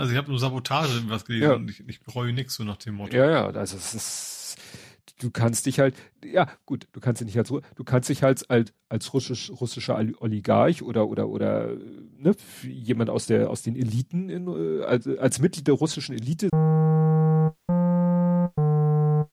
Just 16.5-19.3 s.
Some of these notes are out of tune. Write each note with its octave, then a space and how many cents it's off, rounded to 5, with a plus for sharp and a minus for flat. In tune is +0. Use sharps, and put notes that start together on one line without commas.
D#3 +20
F3 +10
D3 +45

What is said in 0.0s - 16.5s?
Also ich habe nur Sabotage was gelesen ja. und ich, ich bereue nichts so nach dem Motto. Ja, ja, also es ist, du kannst dich halt, ja gut, du kannst dich nicht als, du kannst dich halt als, als russisch, russischer Oligarch oder oder oder ne, jemand aus der aus den Eliten in, äh, als, als Mitglied der russischen Elite,